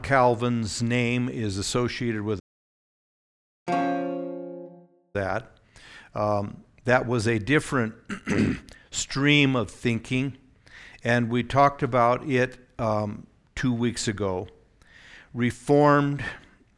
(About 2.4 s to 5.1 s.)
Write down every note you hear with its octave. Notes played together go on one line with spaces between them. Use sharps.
F3 C#4